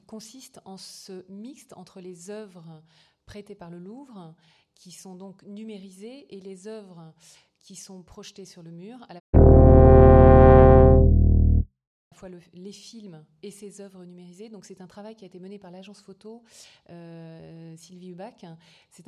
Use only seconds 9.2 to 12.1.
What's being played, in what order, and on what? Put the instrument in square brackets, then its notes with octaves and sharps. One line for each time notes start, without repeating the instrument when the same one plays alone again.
[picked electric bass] D#1 [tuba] C3